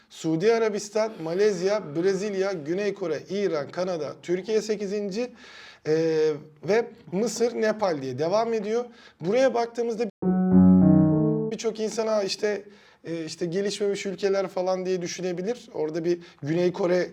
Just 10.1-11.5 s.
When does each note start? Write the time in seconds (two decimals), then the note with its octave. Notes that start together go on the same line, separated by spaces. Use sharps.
10.22 F#3
10.51 F#2
10.81 D#3
11.11 A3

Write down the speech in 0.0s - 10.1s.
Suudi Arabistan, Malezya, Brezilya, Güney Kore, İran, Kanada, Türkiye 8. Ee, ve Mısır, Nepal diye devam ediyor. Buraya baktığımızda